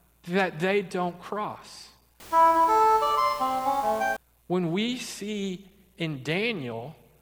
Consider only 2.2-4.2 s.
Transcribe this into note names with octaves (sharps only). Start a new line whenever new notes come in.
E4
E4
A4
D5
C6
C4
C#4
A3
G5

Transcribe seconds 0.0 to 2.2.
that they don't cross.